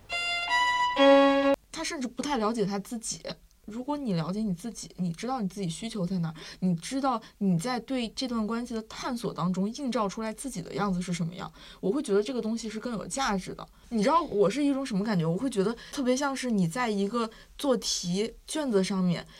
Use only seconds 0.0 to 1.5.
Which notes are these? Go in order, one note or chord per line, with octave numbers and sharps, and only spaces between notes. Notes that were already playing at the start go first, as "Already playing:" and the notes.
F5
B5
C#4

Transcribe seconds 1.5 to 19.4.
他甚至不太了解他自己。如果你了解你自己，你知道你自己需求在哪，你知道你在对这段关系的探索当中映照出来自己的样子是什么样，我会觉得这个东西是更有价值的。你知道我是一种什么感觉？我会觉得特别像是你在一个做题卷子上面